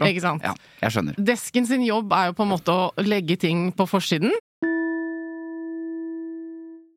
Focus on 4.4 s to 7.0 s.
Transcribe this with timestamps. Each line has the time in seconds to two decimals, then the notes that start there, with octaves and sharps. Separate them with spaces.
4.62 E4 A6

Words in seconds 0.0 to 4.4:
Og, ikke sant? Ja, jeg skjønner. Desken sin jobb er jo på en måte å legge ting på forsiden.